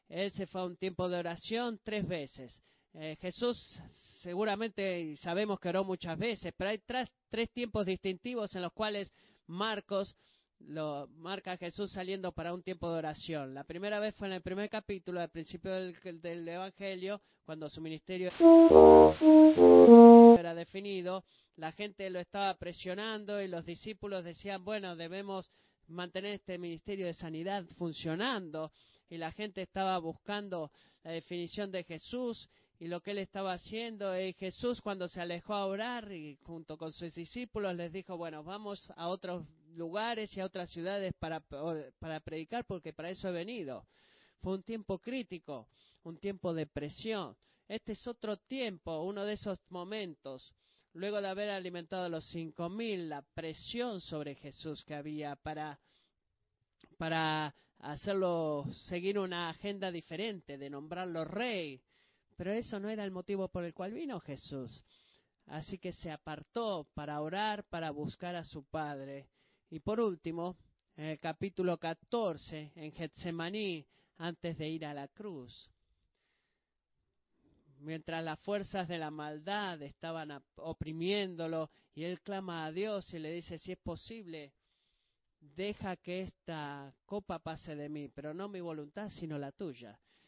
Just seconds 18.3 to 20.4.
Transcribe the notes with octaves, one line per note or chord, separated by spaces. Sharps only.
E4
D#2
D#4
F2
A#3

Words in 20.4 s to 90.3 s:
era definido. La gente lo estaba presionando y los discípulos decían, bueno, debemos mantener este ministerio de sanidad funcionando. Y la gente estaba buscando la definición de Jesús y lo que él estaba haciendo. Y Jesús cuando se alejó a orar y junto con sus discípulos les dijo, bueno, vamos a otros lugares y a otras ciudades para, para predicar porque para eso he venido. Fue un tiempo crítico, un tiempo de presión. Este es otro tiempo, uno de esos momentos. Luego de haber alimentado a los cinco mil, la presión sobre Jesús que había para, para hacerlo seguir una agenda diferente, de nombrarlo rey, pero eso no era el motivo por el cual vino Jesús. Así que se apartó para orar, para buscar a su Padre. Y por último, en el capítulo 14, en Getsemaní, antes de ir a la cruz, mientras las fuerzas de la maldad estaban oprimiéndolo, y él clama a Dios y le dice, si es posible, deja que esta copa pase de mí, pero no mi voluntad, sino la tuya